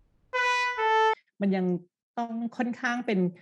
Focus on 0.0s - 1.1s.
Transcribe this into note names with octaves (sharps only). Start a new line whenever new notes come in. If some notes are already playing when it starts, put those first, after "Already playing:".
B4
A4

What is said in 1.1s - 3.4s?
มันยังต้องค่อนข้างเป็น